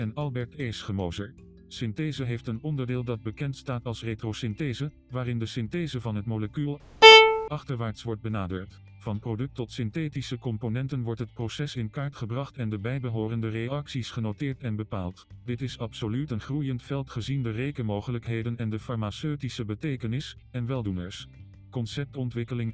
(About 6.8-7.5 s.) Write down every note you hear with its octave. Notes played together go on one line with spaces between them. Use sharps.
A4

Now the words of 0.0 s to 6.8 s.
en Albert Eeschemoser. Synthese heeft een onderdeel dat bekend staat als retrosynthese, waarin de synthese van het molecuul